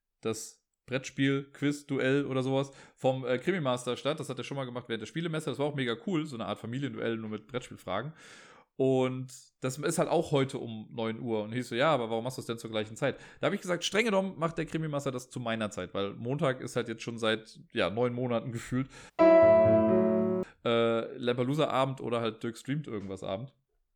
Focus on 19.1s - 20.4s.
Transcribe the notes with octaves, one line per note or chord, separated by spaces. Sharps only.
F#3 E4 E5
A2
A2
F#3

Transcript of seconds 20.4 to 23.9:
äh, Lampelusa-Abend oder halt Dirk streamt irgendwas Abend.